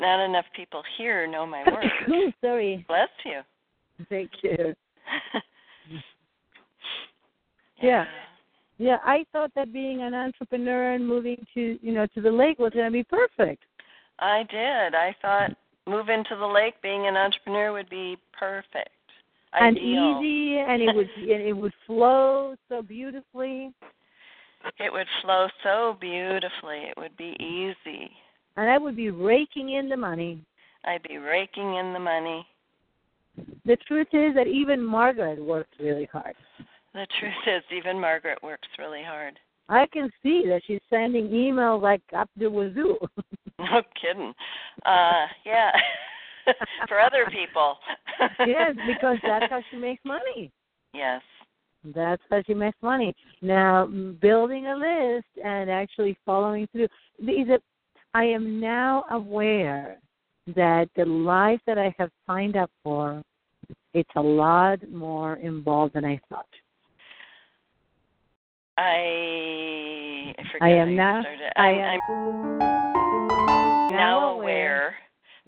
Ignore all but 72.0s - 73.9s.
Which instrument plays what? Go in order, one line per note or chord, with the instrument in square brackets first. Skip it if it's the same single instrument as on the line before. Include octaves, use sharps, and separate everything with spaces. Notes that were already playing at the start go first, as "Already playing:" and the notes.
Already playing: [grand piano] G#5 A#5
[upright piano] A3
A3
D4
[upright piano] D4 [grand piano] F#5 G#5
[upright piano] D4
[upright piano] F4 [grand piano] A#5 C6
[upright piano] A3
[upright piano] A3 [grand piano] B5
[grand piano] C6
[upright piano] D4 [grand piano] A5 B5
[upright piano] D4